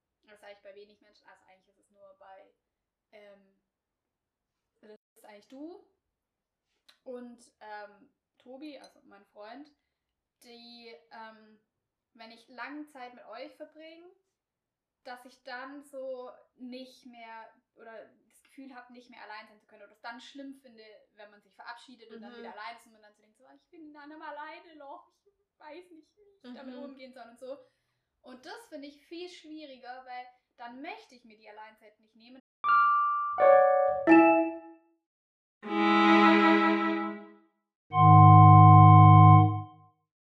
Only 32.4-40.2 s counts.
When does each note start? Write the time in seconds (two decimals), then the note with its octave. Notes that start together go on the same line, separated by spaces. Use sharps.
32.64 D6 F6
33.38 C#5 D5 F#5
34.07 E4 E5 G#5 E7
35.67 G#3 E4
37.92 G#2 D#3 F#5 C6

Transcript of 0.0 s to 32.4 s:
das ist eigentlich bei wenig Menschen, also eigentlich ist es nur bei, ähm, das ist eigentlich du und ähm, Tobi, also mein Freund, die, ähm, wenn ich lange Zeit mit euch verbringe, dass ich dann so nicht mehr oder das Gefühl habe, nicht mehr allein sein zu können oder es dann schlimm finde, wenn man sich verabschiedet und dann Mhm. wieder allein ist und man dann so denkt, so, ich bin dann immer alleine noch, ich weiß nicht, wie ich damit Mhm. umgehen soll und so. Und das finde ich viel schwieriger, weil dann möchte ich mir die Alleinzeit nicht nehmen.